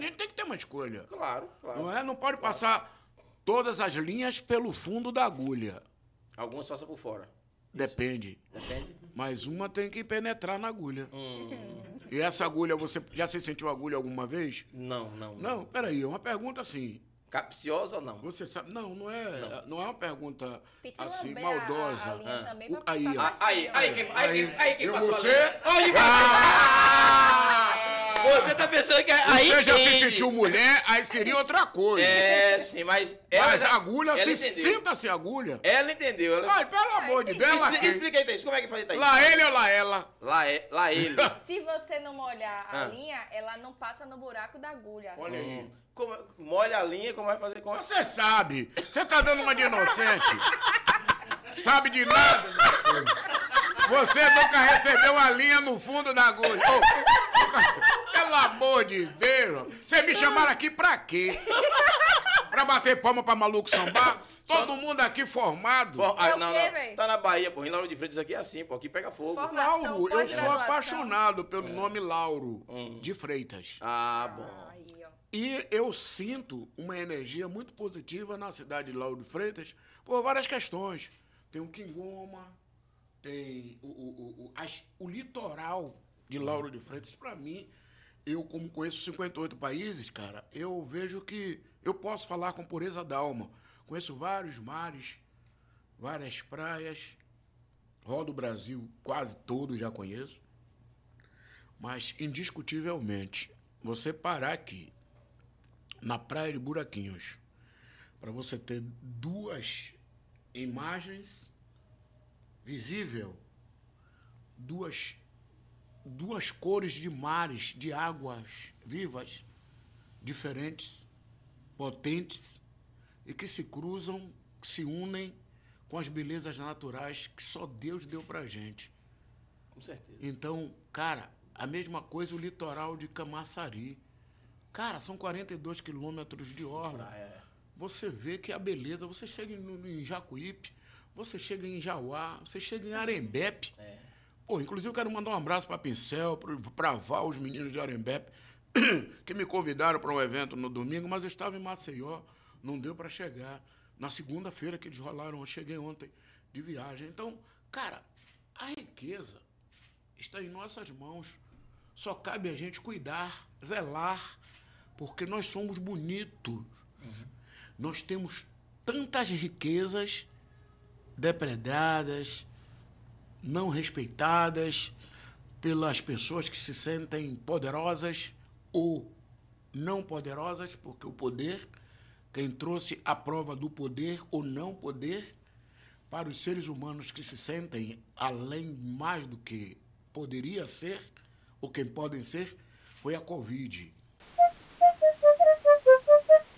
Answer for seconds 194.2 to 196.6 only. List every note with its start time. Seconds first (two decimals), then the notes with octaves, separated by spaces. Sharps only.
194.38 F5
194.81 F5
195.01 D#5
195.23 D5
195.39 F5
195.44 D#5
195.65 D5
195.86 C5
196.07 D5
196.29 D#5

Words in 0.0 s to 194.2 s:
a gente tem que ter uma escolha. Claro, claro. Não é? Não pode passar todas as linhas pelo fundo da agulha. Algumas passam por fora. Depende. Entende? Mas uma tem que penetrar na agulha. Hum, E essa agulha, você já se sentiu agulha alguma vez? não, não. Não, peraí, é uma pergunta assim. Capciosa ou não? Você sabe. Não, não é, não. é uma pergunta assim, lamber a- a maldosa. linha Ah. também pra Aí, passar ah, Ah, aí, facinho. aí, quem, aí, quem, aí, quem eu passou você? ali? Aí, quem Ah! Você tá pensando que aí Você já se sentiu mulher, aí seria outra coisa. É, sim, mas... ela Mas agulha, ela se entendeu. sinta-se agulha. Ela entendeu. Ela... Ai, pelo amor de Deus, ela Expli-? Explica aí, Thaís. Como é que faz, Thaís? Lá ele ou lá ela? Lá, é, lá ele. Se você não molhar a Ah. linha, ela não passa no buraco da agulha. Olha aí. Hum. Como, molha a linha, como vai fazer com Você sabe. Você tá dando uma de inocente. Sabe de nada, meu filho. Você nunca recebeu a linha no fundo da agulha. Nunca- Pelo amor de Deus. Vocês me chamaram aqui pra quê? Pra bater palma pra maluco sambar? Todo mundo aqui formado. For- É o não, quê, não. Tá na Bahia, pô. Em Lauro de Freitas aqui é assim, pô. Aqui pega fogo. Forma- Lauro, eu sou apaixonado pelo nome Lauro Hum. de Freitas. Ah, bom. Aí, ó. E eu sinto uma energia muito positiva na cidade de Lauro de Freitas por várias questões. Tem o Quingoma, tem o, o, o, as- o litoral de Lauro de Freitas. Para mim, eu como conheço 58 países, cara, eu vejo que eu posso falar com pureza d'alma. Conheço vários mares, várias praias, rodo o Brasil quase todo já conheço. Mas, indiscutivelmente, você parar aqui, na Praia de Buraquinhos, para você ter duas imagens visível, duas, duas cores de mares, de águas vivas, diferentes, potentes, e que se cruzam, que se unem com as belezas naturais que só Deus deu pra gente. Com certeza. Então, cara, a mesma coisa o litoral de Camaçari. Cara, são 42 quilômetros de orla. Ah, é. Você vê que a beleza, você chega em, em Jacuípe, você chega em Jauá, você chega em Arembepe. É. Pô, inclusive eu quero mandar um abraço para Pincel, para Val, os meninos de Arembepe, que me convidaram para um evento no domingo, mas eu estava em Maceió, não deu para chegar. Na segunda-feira que eles rolaram, eu cheguei ontem de viagem. Então, cara, a riqueza está em nossas mãos. Só cabe a gente cuidar, zelar, porque nós somos bonitos. Nós temos tantas riquezas depredadas, não respeitadas pelas pessoas que se sentem poderosas ou não poderosas, porque o poder, quem trouxe a prova do poder ou não poder, para os seres humanos que se sentem além mais do que poderia ser, ou quem podem ser, foi a Covid,